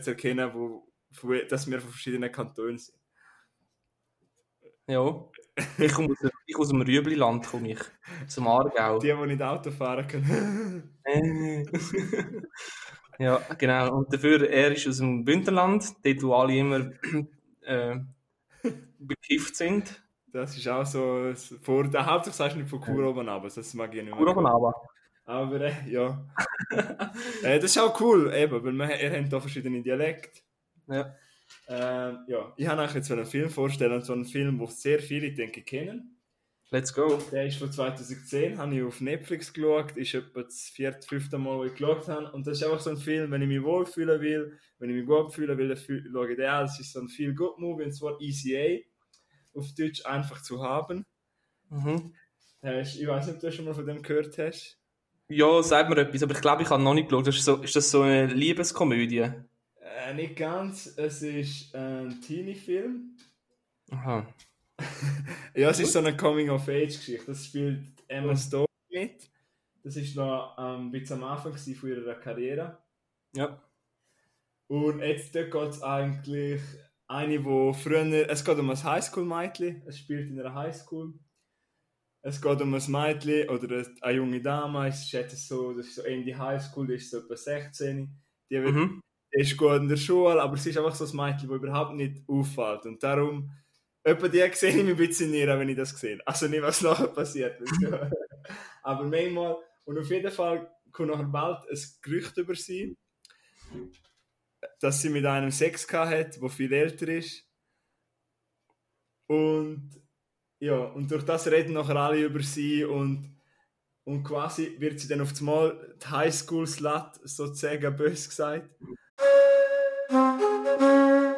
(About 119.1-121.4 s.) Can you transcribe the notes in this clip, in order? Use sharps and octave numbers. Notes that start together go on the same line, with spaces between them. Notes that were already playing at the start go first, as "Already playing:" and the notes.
C#5
C4
G#4
C#5
C#4